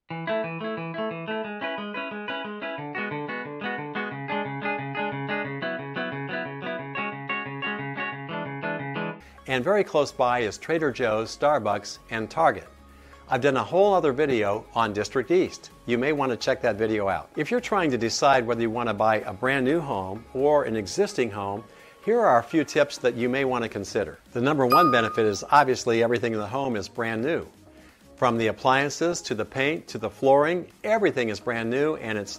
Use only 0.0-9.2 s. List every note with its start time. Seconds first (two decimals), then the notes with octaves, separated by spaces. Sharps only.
0.10 E3
0.27 A3 E4
0.44 E3
0.61 A3 E4
0.77 E3
0.94 A3 E4
1.11 E3
1.28 A3 E4
1.44 G#3
1.61 C#4 E4 B4
1.78 G#3
1.94 C#4 E4 B4
2.11 G#3
2.28 C#4 E4 B4
2.45 G#3
2.62 C#4 E4 B4
2.78 D3
2.95 G#3 B3 F#4
3.11 D3
3.28 G#3 B3 F#4
3.45 D3
3.61 G#3 B3 F#4
3.78 D3
3.95 G#3 B3 F#4
4.11 C#3
4.28 G#3 D4 G#4
4.45 C#3
4.62 G#3 D4 G#4
4.79 C#3
4.95 G#3 D4 G#4
5.12 C#3
5.29 G#3 D4 G#4
5.45 C#3
5.62 F#3 B3 E4
5.79 C#3
5.96 F#3 B3 E4
6.12 C#3
6.29 F#3 B3 E4
6.45 C#3
6.62 F#3 B3 E4
6.79 C#3
6.95 G#3 C#4 F#4 C#5
7.12 C#3
7.29 G#3 C#4 F#4 C#5
7.46 C#3
7.62 G#3 C#4 F#4 C#5
7.79 C#3
7.96 G#3 C#4 F#4 C#5
8.12 C#3
8.29 E3 G#3 D4
8.45 C#3
8.63 E3 G#3 D4
8.79 C#3
8.95 E3 G#3 D4